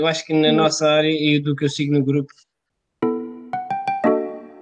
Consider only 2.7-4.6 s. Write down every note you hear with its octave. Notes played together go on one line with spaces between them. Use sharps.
B3 E4 A4
F#5
G5
G5
A#3 D4 F#4 A4 D#5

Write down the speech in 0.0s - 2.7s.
eu acho que na nossa área e do que eu sigo no grupo